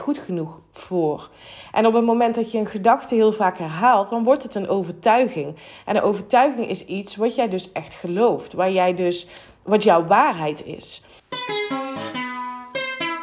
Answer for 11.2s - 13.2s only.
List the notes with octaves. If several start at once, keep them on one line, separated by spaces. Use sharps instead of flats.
B4
G#4
C4
G#2
B3
C5
E4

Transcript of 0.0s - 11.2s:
goed genoeg voor. En op het moment dat je een gedachte heel vaak herhaalt, dan wordt het een overtuiging. En een overtuiging is iets wat jij dus echt gelooft, waar jij dus wat jouw waarheid is.